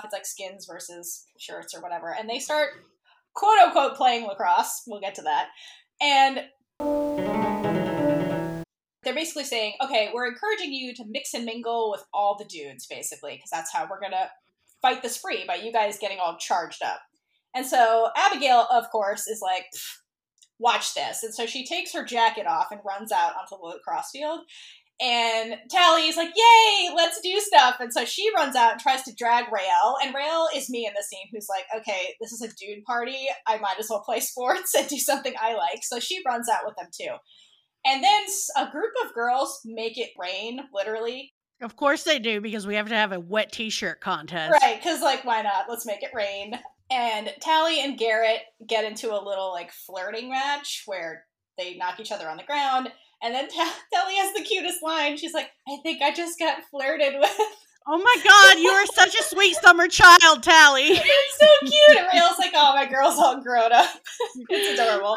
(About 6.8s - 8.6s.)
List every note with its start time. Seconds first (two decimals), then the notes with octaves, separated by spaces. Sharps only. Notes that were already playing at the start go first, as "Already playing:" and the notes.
Already playing: B3 D4 E4
7.18 F#3
7.26 G#3
7.34 A3
7.42 G#3 B3
7.64 E3 G#3
7.75 F#3
7.86 E3
7.97 D3
8.09 E3
8.20 F#3
8.30 E3